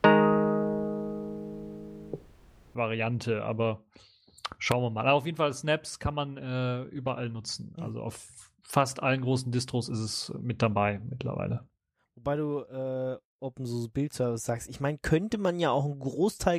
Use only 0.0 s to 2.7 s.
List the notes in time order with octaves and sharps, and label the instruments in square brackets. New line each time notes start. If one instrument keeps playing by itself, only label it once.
[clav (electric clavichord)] D#3 G#3 D#5 A#5